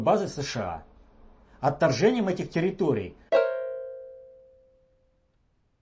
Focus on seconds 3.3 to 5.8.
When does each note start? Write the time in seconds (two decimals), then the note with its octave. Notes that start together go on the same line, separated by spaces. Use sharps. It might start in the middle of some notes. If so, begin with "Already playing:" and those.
3.32 A#4 C5 C#5 E5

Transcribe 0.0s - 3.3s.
базы США. Отторжением этих территорий